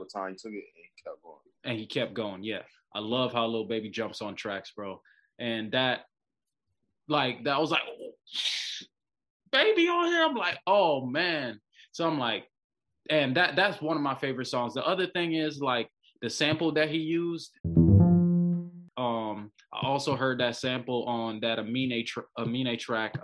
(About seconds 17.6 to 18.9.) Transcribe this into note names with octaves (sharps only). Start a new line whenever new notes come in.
E2
E2
G2
F3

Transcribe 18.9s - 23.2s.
Um, I also heard that sample on that Amine tr- Amine track.